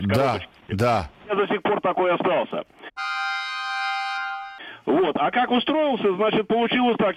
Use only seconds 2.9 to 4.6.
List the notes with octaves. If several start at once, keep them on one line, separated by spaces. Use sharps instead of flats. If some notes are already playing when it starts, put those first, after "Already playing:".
G5 C6 D#6 F6 F#6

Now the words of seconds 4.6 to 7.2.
Вот. А как устроился, значит, получилось так.